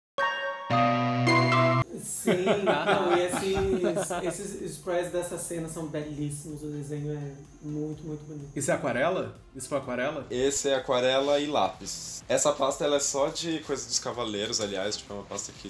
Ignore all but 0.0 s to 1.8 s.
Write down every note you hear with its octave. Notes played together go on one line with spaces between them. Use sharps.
C#5 A#5 C#6 G6 A#6
B2 D5 F5 D#6
E4 F#4 B4 C6 C7
E5 C6 D6